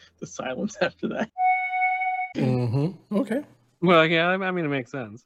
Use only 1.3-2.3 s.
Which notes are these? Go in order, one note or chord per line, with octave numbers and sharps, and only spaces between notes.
F#5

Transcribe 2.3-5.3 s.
Mm-hmm. Okay. Well, yeah, I I mean it makes sense.